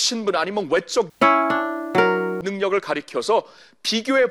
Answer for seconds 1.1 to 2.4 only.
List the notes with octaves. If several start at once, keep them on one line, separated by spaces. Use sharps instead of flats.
C#4 E4 C#5
D4
F#3 A#4